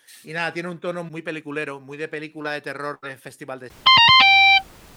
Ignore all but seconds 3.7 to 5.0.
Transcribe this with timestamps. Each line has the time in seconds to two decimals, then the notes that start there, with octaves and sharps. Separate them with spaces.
3.87 C6
3.98 A#5
4.09 C6
4.20 G5